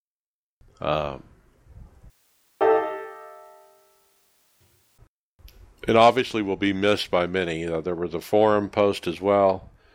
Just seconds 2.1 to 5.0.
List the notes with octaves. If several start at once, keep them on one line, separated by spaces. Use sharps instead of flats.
G4 A4 D#5 F5 A5